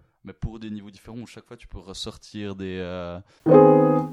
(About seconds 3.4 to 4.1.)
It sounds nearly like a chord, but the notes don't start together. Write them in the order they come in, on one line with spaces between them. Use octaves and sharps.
D#3 B3 C4 G#4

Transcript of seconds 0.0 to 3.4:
mais pour des niveaux différents où chaque fois tu peux ressortir des euh,